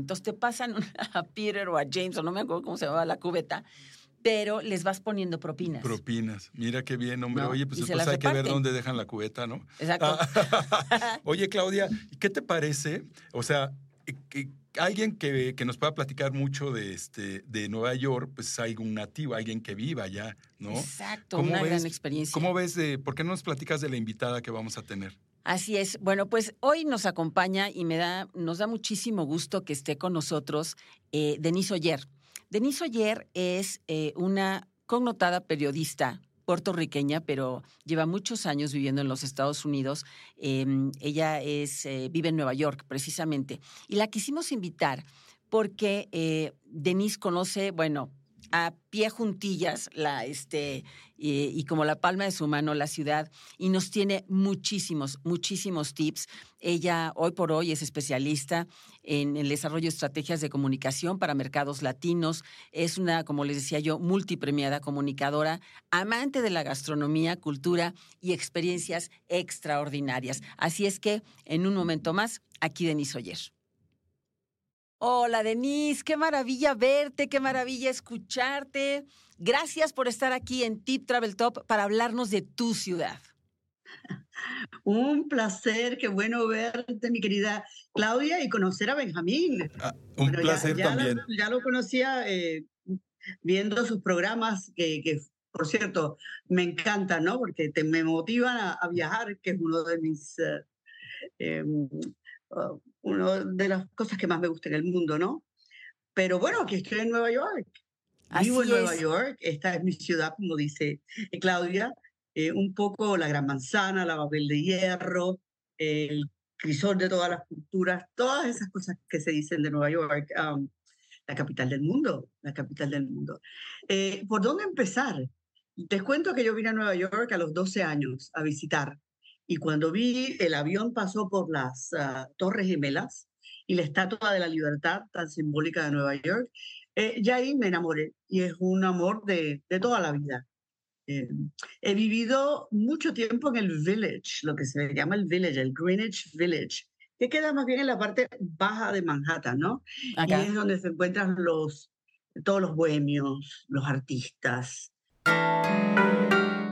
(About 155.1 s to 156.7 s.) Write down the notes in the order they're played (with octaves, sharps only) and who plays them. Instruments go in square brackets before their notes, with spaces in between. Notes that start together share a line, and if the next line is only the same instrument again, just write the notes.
[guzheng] E3 A3 D4 [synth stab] F6 A#6
[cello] F#3 G#3 [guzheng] G#4
[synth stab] G3 A#4 B4
[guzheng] F#4 [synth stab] G4 F6